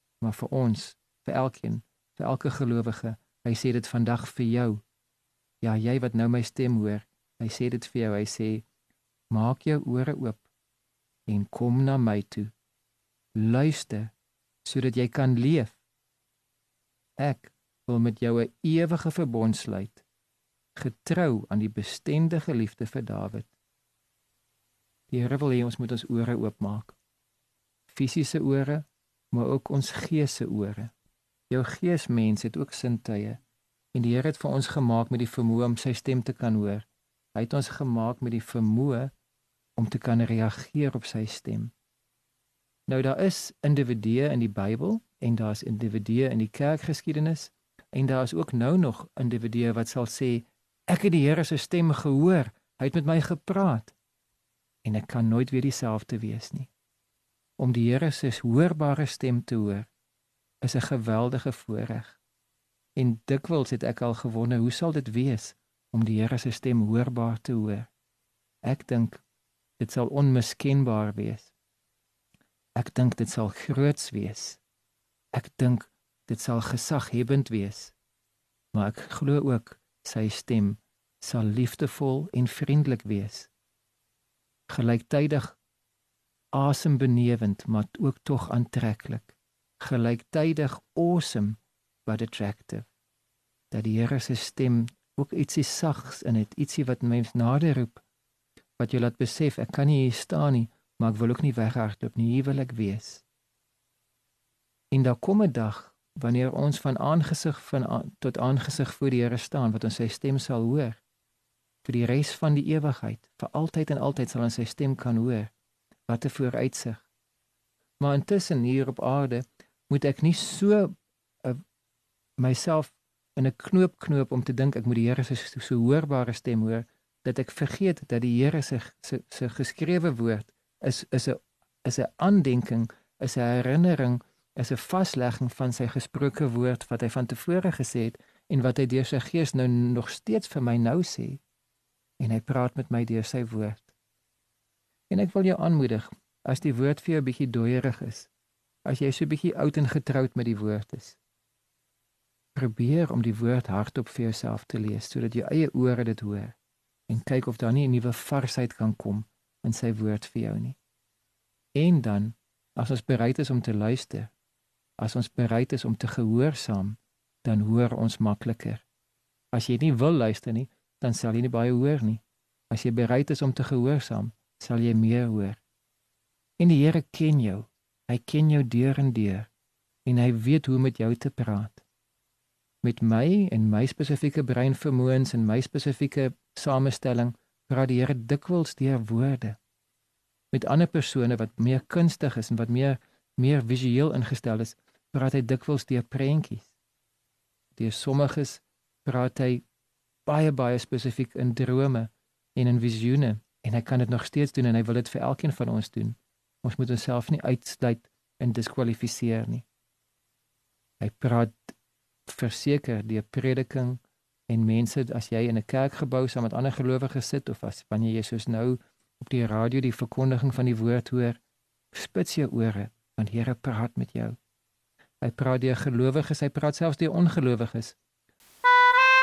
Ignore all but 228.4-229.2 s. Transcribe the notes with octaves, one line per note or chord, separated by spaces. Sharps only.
B4
B4
C5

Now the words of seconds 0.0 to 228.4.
maar vir ons, vir elkeen, vir elke gelowige. Hy sê dit vandag vir jou. Ja, jy wat nou my stem hoor, hy sê dit vir jou. Hy sê: Maak jou ore oop en kom na my toe. Luister sodat jy kan leef. Ek wil met jou 'n ewige verbond sluit, getrou aan die bestendige liefde vir Dawid. Die Here wil hê ons moet ons ore oopmaak. Fisiese ore, maar ook ons gees se ore. Jou geesmens het ook sintuie. En die Here het vir ons gemaak met die vermoë om sy stem te kan hoor. Hy het ons gemaak met die vermoë om te kan reageer op sy stem. Nou daar is individue in die Bybel en daar's individue in die kerkgeskiedenis en daar is ook nou nog individue wat sal sê ek het die Here se stem gehoor. Hy het met my gepraat en ek kan nooit weer dieselfde wees nie. Om die Here se hoorbare stem te hoor is 'n geweldige voorreg. En dikwels het ek al gewonder hoe sal dit wees om die Here se stem hoorbaar te hoor. Ek dink dit sal onmiskenbaar wees. Ek dink dit sal groots wees. Ek dink dit sal gesaghebend wees. Maar ek glo ook sy stem sal liefdevol en vriendelik wees. Gelyktydig asembenewend maar ook tog aantreklik. Gelyktydig awesome but attractive. Dat die Here se stem ook ietsie sags in dit ietsie wat mens nader roep. Wat jy laat besef ek kan nie hier staan nie maar ek wil ook nie weghardloop nie. Hier wil ek wees. En daar kom 'n dag wanneer ons van aangesig van tot aangesig voor die Here staan wat ons sy stem sal hoor vir die res van die ewigheid, vir altyd en altyd sal ons sy stem kan hoor. Wat 'n vooruitsig. Maar intussen hier op aarde moet ek nie so uh, myself in 'n knoop knoop om te dink ek moet die Here se so, so hoorbare stem hoor dat ek vergeet dat die Here se se, se geskrewe woord is is 'n is 'n aandenking, is 'n herinnering, is 'n vaslegging van sy gesproke woord wat hy van tevore gesê het en wat hy deur sy gees nou nog steeds vir my nou sê en hy praat met my deur sy woord. En ek wil jou aanmoedig, as die woord vir jou bietjie dooierig is, as jy so bietjie oud en getroud met die woord is, probeer om die woord hardop vir jouself te lees sodat jou eie ore dit hoor en kyk of daar nie 'n nuwe varsheid kan kom in sy woord vir jou nie. En dan, as ons bereid is om te luister, as ons bereid is om te gehoorsaam, dan hoor ons makliker. As jy nie wil luister nie, dan sal jy nie baie hoor nie. As jy bereid is om te gehoorsaam, sal jy meer hoor. En die Here ken jou. Hy ken jou deur en deur en hy weet hoe om met jou te praat. Met my en my spesifieke breinvermoëns en my spesifieke samestelling praat die Here dikwels deur woorde. Met ander persone wat meer kunstig is en wat meer meer visueel ingestel is, praat hy dikwels deur prentjies. Deur sommiges praat hy baie baie spesifiek in drome en in visioene en hy kan dit nog steeds doen en hy wil dit vir elkeen van ons doen. Ons moet onsself nie uitsluit en diskwalifiseer nie. Hy praat verseker die prediking en mense as jy in 'n kerkgebou saam met ander gelowiges sit of as wanneer jy soos nou op die radio die verkondiging van die woord hoor, spits jou ore want Here praat met jou. Hy praat deur gelowiges, hy praat selfs deur ongelowiges.